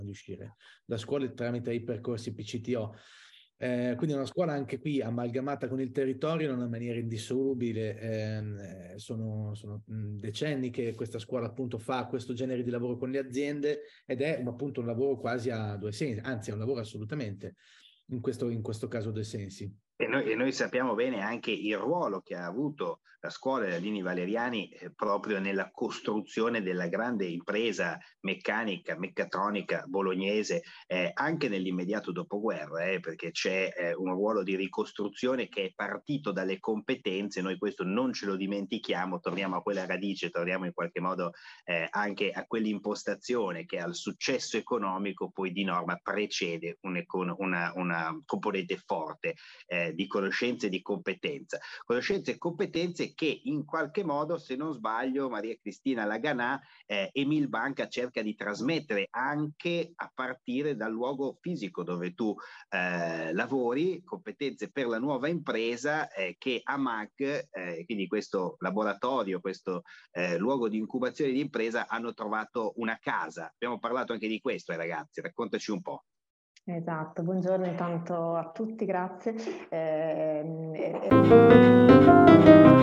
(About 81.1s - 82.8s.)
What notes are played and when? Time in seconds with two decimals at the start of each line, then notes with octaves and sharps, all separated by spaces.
81.11 A2 E3 G3 C4
81.30 A#3
81.50 A2 F#3 B3
81.89 G2 D3 G3 C4
82.07 F4
82.27 G#2 E3 G3 E4
82.46 D#4
82.65 C3 C4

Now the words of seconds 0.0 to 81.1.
di uscire da scuola tramite i percorsi PCTO. Eh, quindi una scuola anche qui amalgamata con il territorio in una maniera indissolubile. Ehm, eh, sono, sono, decenni che questa scuola appunto fa questo genere di lavoro con le aziende ed è appunto un lavoro quasi a due sensi, anzi è un lavoro assolutamente in questo, in questo caso De Sensi. E noi, e noi, sappiamo bene anche il ruolo che ha avuto la scuola della Dini Valeriani eh, proprio nella costruzione della grande impresa meccanica, meccatronica bolognese, eh, anche nell'immediato dopoguerra, eh, perché c'è eh, un ruolo di ricostruzione che è partito dalle competenze, noi questo non ce lo dimentichiamo, torniamo a quella radice, torniamo in qualche modo eh, anche a quell'impostazione che al successo economico poi di norma precede un, una, una, componente forte eh, di conoscenze e di competenza. Conoscenze e competenze che in qualche modo, se non sbaglio, Maria Cristina Laganà, eh, Emil Banca cerca di trasmettere anche a partire dal luogo fisico dove tu eh, lavori, competenze per la nuova impresa eh, che a MAG, eh, quindi questo laboratorio, questo luogo di incubazione di impresa, hanno trovato una casa. Abbiamo parlato anche di questo, eh, ragazzi, raccontaci un po'. Esatto, buongiorno intanto a tutti, grazie. Eh,